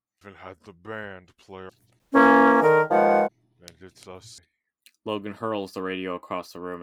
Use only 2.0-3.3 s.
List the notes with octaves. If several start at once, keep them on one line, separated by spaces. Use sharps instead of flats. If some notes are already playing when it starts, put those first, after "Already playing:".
E3 A#3 C#4
D3 D#3 A#4
D#2 D#3 F3 G#3 B4 F#5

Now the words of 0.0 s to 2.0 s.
Even had the band play.